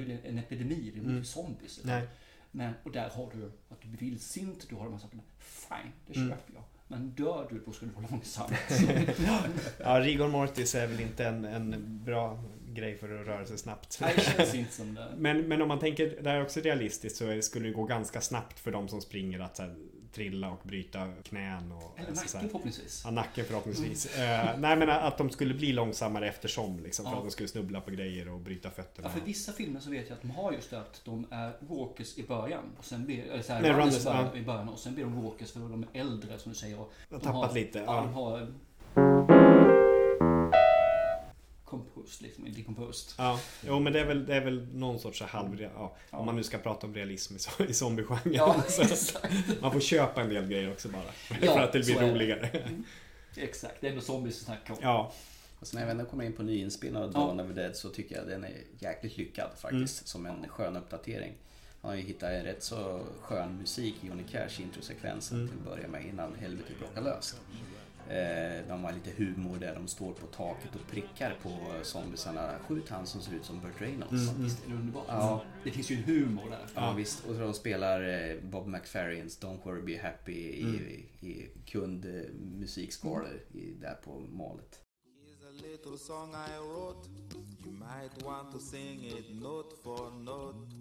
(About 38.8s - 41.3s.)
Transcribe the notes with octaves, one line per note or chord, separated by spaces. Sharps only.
C#3 F#3
E3 F3 G#3 C4 C#4
G4 A#4 C5
E2
D#5 E5 F#5